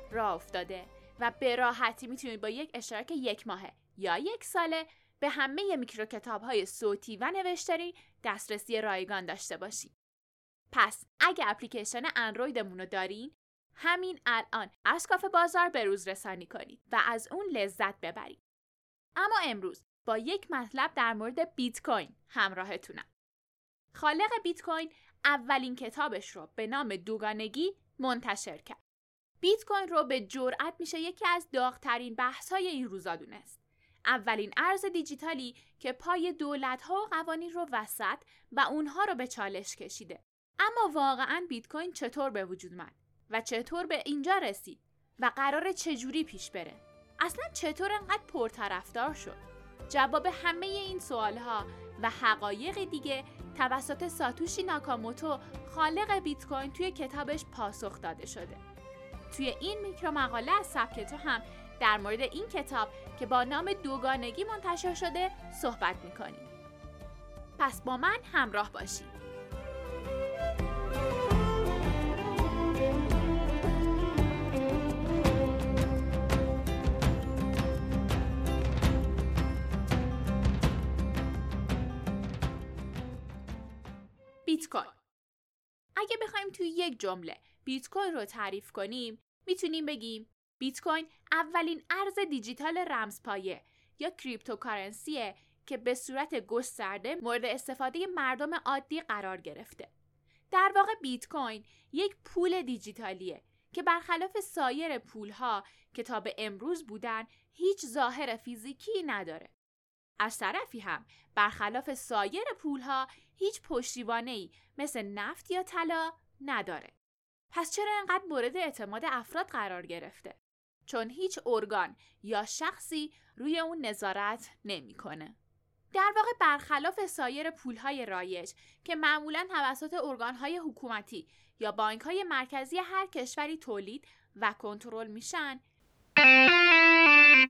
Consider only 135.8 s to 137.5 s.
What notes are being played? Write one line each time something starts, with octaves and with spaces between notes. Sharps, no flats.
D4
C4
F4
E4
D4
C4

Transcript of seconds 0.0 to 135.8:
راه افتاده و به راحتی می‌تونید با یک اشتراک یک ماهه یا یک ساله به همه میکرو کتاب های صوتی و نوشتاری دسترسی رایگان داشته باشید. پس اگه اپلیکیشن اندرویدمون رو دارین همین الان از کافه بازار به روز رسانی کنید و از اون لذت ببرید. اما امروز با یک مطلب در مورد بیت کوین همراهتونم. خالق بیت کوین اولین کتابش رو به نام دوگانگی منتشر کرد. بیت کوین رو به جرأت میشه یکی از داغترین بحث های این روزا دونست. اولین ارز دیجیتالی که پای دولت ها و قوانین رو وسط و اونها رو به چالش کشیده. اما واقعا بیت کوین چطور به وجود من و چطور به اینجا رسید و قرار چجوری پیش بره؟ اصلا چطور انقدر پرطرفدار شد؟ جواب همه این سوال ها و حقایق دیگه توسط ساتوشی ناکاموتو خالق بیت کوین توی کتابش پاسخ داده شده. توی این میکرو مقاله از سبک تو هم در مورد این کتاب که با نام دوگانگی منتشر شده صحبت می‌کنیم. پس با من همراه باشید. اگه بخوایم توی یک جمله بیت کوین رو تعریف کنیم می‌تونیم بگیم بیت کوین اولین ارز دیجیتال رمزپایه یا کریپتوکارنسیه که به صورت گسترده مورد استفاده مردم عادی قرار گرفته. در واقع بیت کوین یک پول دیجیتالیه که برخلاف سایر پولها که تا به امروز بودن هیچ ظاهر فیزیکی نداره. از طرفی هم برخلاف سایر پولها هیچ پشتیبانه ای مثل نفت یا طلا نداره. پس چرا انقدر مورد اعتماد افراد قرار گرفته؟ چون هیچ ارگان یا شخصی روی اون نظارت نمی‌کنه. در واقع برخلاف سایر پولهای رایج که معمولا توسط ارگانهای حکومتی یا بانکهای مرکزی هر کشوری تولید و کنترل میشن